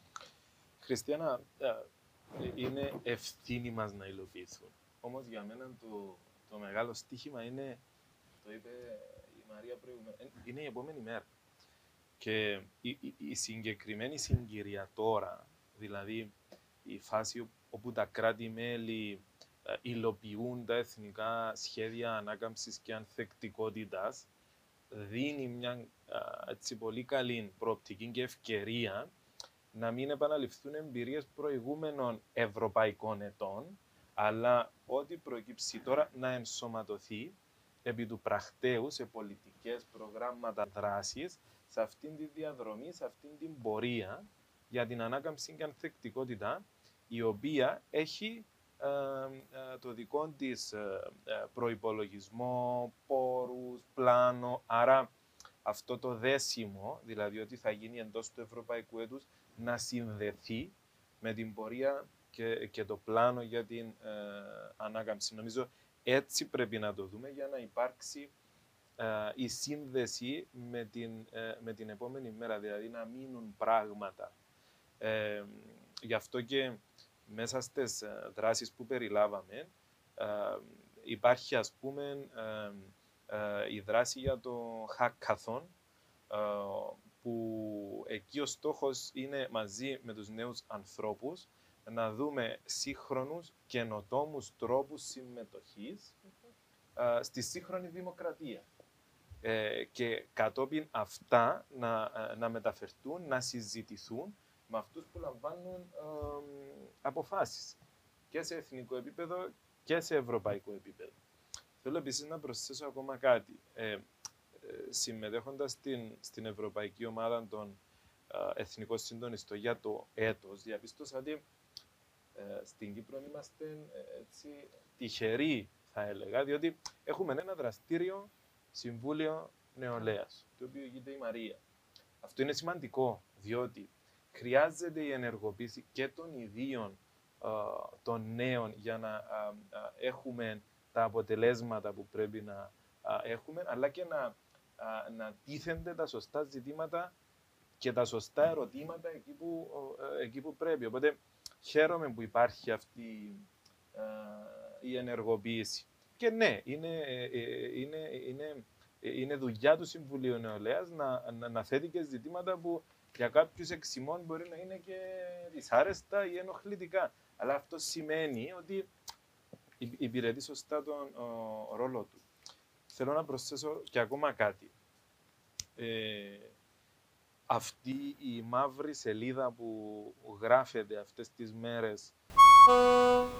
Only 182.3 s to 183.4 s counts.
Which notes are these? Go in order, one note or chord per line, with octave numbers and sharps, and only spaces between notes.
C#6
B3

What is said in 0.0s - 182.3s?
Χριστιανά, ε, είναι ευθύνη μας να υλοποιηθούν. Όμως για μένα το, το μεγάλο στίχημα είναι, το είπε η Μαρία προηγουμένως, ε, είναι η επόμενη μέρα. Και η, η, η συγκεκριμένη συγκυρία τώρα, δηλαδή η φάση όπου τα κράτη-μέλη ε, υλοποιούν τα εθνικά σχέδια ανάκαμψης και ανθεκτικότητας, δίνει μια ε, έτσι, πολύ καλή προοπτική και ευκαιρία να μην επαναληφθούν εμπειρίες προηγούμενων ευρωπαϊκών ετών, αλλά ό,τι προκύψει τώρα να ενσωματωθεί επί του πρακτέου σε πολιτικές προγράμματα δράσης, σε αυτήν τη διαδρομή, σε αυτήν την πορεία για την ανάκαμψη και ανθεκτικότητα, η οποία έχει ε, ε, το δικό της ε, ε, προϋπολογισμό, πόρους, πλάνο, άρα αυτό το δέσιμο, δηλαδή ότι θα γίνει εντός του ευρωπαϊκού έτους, να συνδεθεί με την πορεία και, και το πλάνο για την ε, ανάκαμψη. Νομίζω έτσι πρέπει να το δούμε για να υπάρξει ε, η σύνδεση με την, ε, με την επόμενη μέρα, δηλαδή να μείνουν πράγματα. Ε, γι' αυτό και μέσα στις ε, δράσεις που περιλάβαμε ε, υπάρχει ας πούμε ε, ε, η δράση για το hackathon ε, που εκεί ο στόχος είναι μαζί με τους νέους ανθρώπους να δούμε σύγχρονους καινοτόμους τρόπους συμμετοχής ε, στη σύγχρονη δημοκρατία. Ε, και κατόπιν αυτά να, ε, να μεταφερθούν, να συζητηθούν με αυτούς που λαμβάνουν ε, αποφάσεις και σε εθνικό επίπεδο και σε ευρωπαϊκό επίπεδο. Θέλω επίσης να προσθέσω ακόμα κάτι. Ε, ε, συμμετέχοντας στην, στην Ευρωπαϊκή Ομάδα των ε, Εθνικών Συντονιστών για το έτος, διαπίστωσα ότι ε, στην Κύπρο είμαστε ε, έτσι, τυχεροί, θα έλεγα, διότι έχουμε ένα δραστήριο Συμβούλιο Νεολαίας, το οποίο γίνεται η Μαρία. Αυτό είναι σημαντικό, διότι χρειάζεται η ενεργοποίηση και των ιδίων ε, των νέων για να ε, ε, έχουμε τα αποτελέσματα που πρέπει να ε, έχουμε, αλλά και να, ε, να τίθενται τα σωστά ζητήματα και τα σωστά ερωτήματα εκεί που, ε, εκεί που πρέπει. Οπότε χαίρομαι που υπάρχει αυτή ε, η ενεργοποίηση. Και ναι, είναι, ε, ε, είναι, είναι, ε, είναι δουλειά του Συμβουλίου Νεολαίας να, να, να θέτει και ζητήματα που για κάποιους εξημών μπορεί να είναι και δυσάρεστα ή ενοχλητικά. Αλλά αυτό σημαίνει ότι υ- υπηρετεί σωστά τον ο, ρόλο του. Θέλω να προσθέσω και ακόμα κάτι. Ε, αυτή η μαύρη σελίδα που γράφεται αυτές τις μέρες